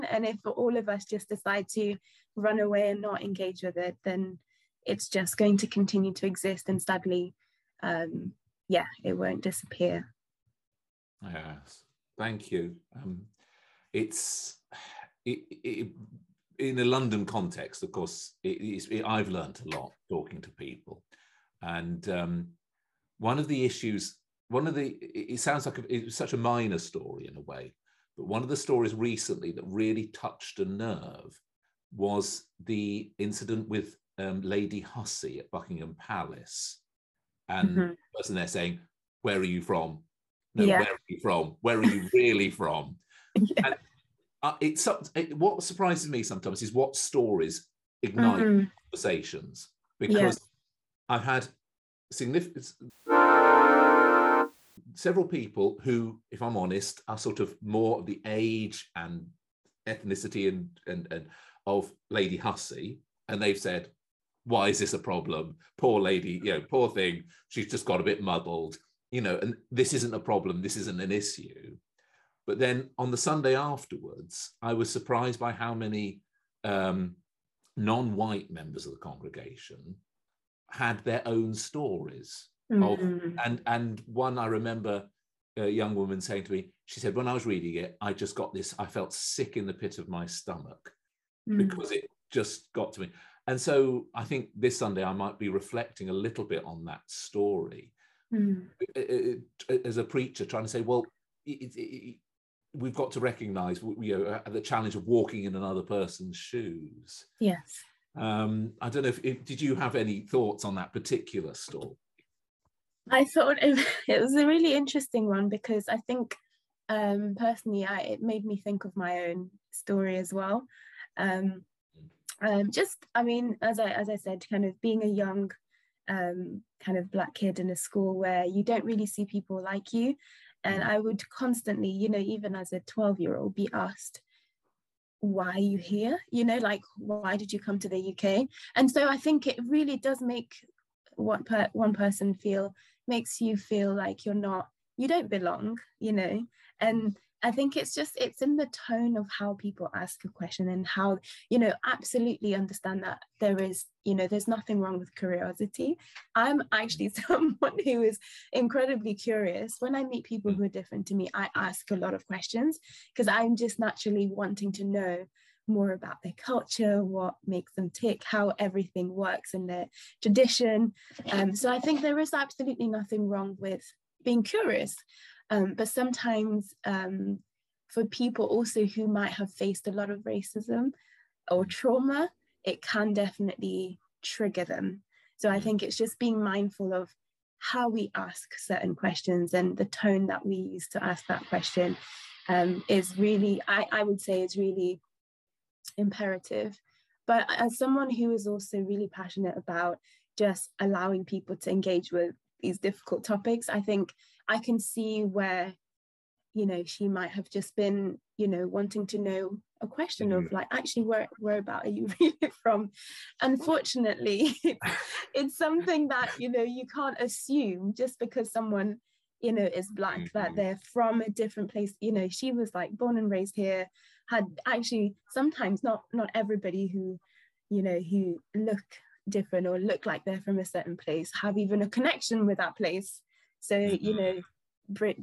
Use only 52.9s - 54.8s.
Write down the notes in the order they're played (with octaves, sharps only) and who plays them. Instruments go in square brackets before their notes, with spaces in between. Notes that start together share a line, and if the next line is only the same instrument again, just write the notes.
[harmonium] C4 D4 D#4 F4 A4 A#4